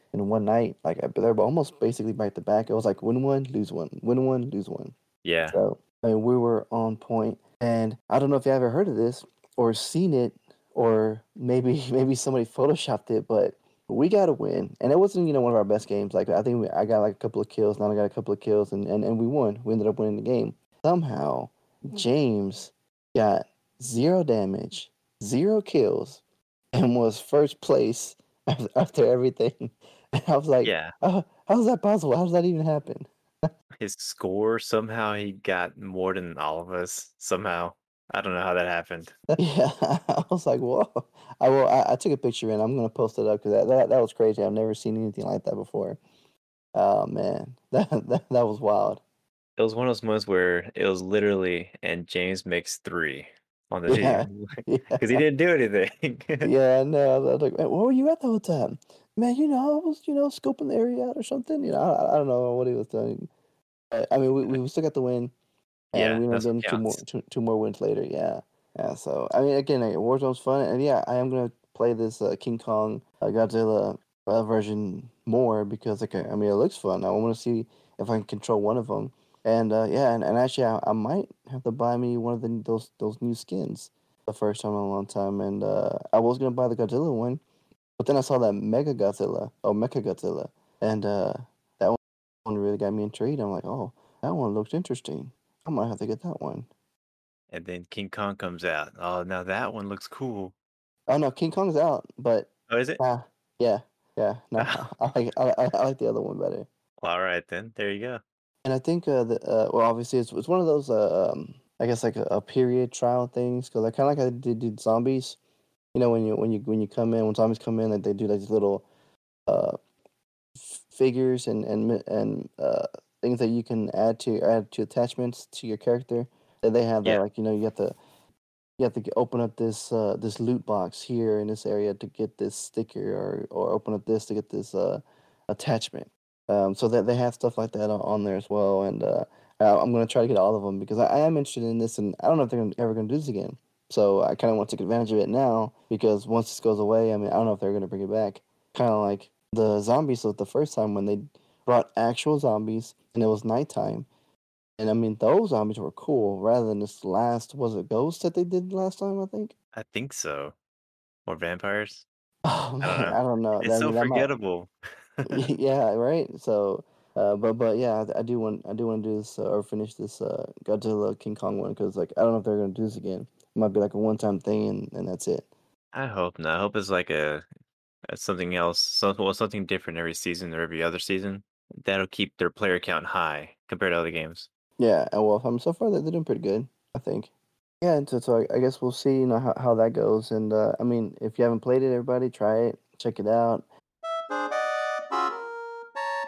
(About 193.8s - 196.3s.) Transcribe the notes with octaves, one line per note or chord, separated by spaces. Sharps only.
E5
D4 G#4 C5
D5 D#5 F#5 D6
C#4 F4 F#4 G#4 B5 E6
A#4
C#5 A5 A#5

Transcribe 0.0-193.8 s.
in one night. Like they're almost basically back to back. It was like win one, lose one, win one, lose one. Yeah, So I mean, we were on point. point, and I don't know if you ever heard of this or seen it, or maybe maybe somebody photoshopped it, but we got to win, and it wasn't you know one of our best games. Like I think we, I got like a couple of kills, and I got a couple of kills, and, and and we won. We ended up winning the game. Somehow, mm-hmm. James got zero damage, zero kills, and was first place after, after everything. And I was like, yeah. oh, how's that possible? How does that even happen? His score somehow he got more than all of us. Somehow, I don't know how that happened. Yeah, I was like, whoa. I will. I, I took a picture and I'm gonna post it up because that, that that was crazy. I've never seen anything like that before. Oh man, that that, that was wild. It was one of those moments where it was literally, and James makes three on the Yeah. team Yeah, because he didn't do anything. yeah. no. I was like, man, where were you at the whole time? Man, you know, I was, you know, scoping the area out or something. You know, I, I don't know what he was doing. I mean, we, we still got the win, and Yeah, we what getting two more two, two more wins later. Yeah, yeah. So I mean, again, like, Warzone's fun, and yeah, I am gonna play this uh, King Kong uh, Godzilla uh, version more because like I mean, it looks fun. I want to see if I can control one of them, and uh, yeah, and, and actually, I, I might have to buy me one of the those those new skins the first time in a long time, and uh, I was gonna buy the Godzilla one, but then I saw that Mega Godzilla oh Mecha Godzilla, and uh, that one really got me intrigued. I'm like, oh, that one looks interesting. I might have to get that one. and then King Kong comes out. Oh, now that one looks cool. Oh no, King Kong's out, but Oh, is it? ah, yeah, yeah. No, I like I, I, I like the other one better. All right, then. There you go. And I think uh, the uh, well, obviously it's it's one of those uh, um, I guess like a, a period trial things because I kind of like I did, did zombies. You know when you when you when you come in when zombies come in like they do like these little uh, f- figures and and and uh, things that you can add to add to attachments to your character. That they have that like you know you have to you have to open up this uh, this loot box here in this area to get this sticker or or open up this to get this uh, attachment. Um, so that they have stuff like that on, on there as well, and uh, I- I'm gonna try to get all of them because I, I am interested in this, and I don't know if they're gonna, ever gonna do this again. So I kind of want to take advantage of it now because once this goes away, I mean, I don't know if they're gonna bring it back. Kind of like the zombies of the first time when they brought actual zombies and it was nighttime, and I mean those zombies were cool rather than this last was it ghost that they did last time I think. I think so. Or vampires. Oh man, know. I don't know. It's I so mean, that might- forgettable. yeah, right. So, uh, but but yeah, I, I do want I do want to do this uh, or finish this uh, Godzilla King Kong one because like I don't know if they're gonna do this again. It might be like a one time thing and, and that's it. I hope not. I hope it's like a, a something else, some, well, something different every season or every other season. That'll keep their player count high compared to other games. Yeah, and well, um, so far they're, doing pretty good, I think. Yeah, and so, so I, guess we'll see, you know, how, how that goes. And uh, I mean, if you haven't played it, everybody try it, check it out.